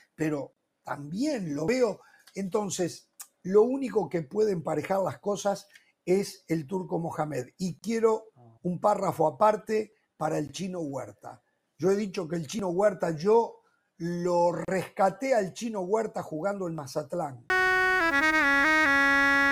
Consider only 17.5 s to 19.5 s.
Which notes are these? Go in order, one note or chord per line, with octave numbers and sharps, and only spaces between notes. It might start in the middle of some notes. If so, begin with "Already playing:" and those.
Already playing: F#4
E4
C#4
D#4
D#4
C#4
D#4
C#4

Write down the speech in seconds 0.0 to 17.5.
pero también lo veo. Entonces, lo único que puede emparejar las cosas es el turco Mohamed. Y quiero un párrafo aparte para el chino Huerta. Yo he dicho que el chino Huerta, yo lo rescaté al chino Huerta jugando en Mazatlán.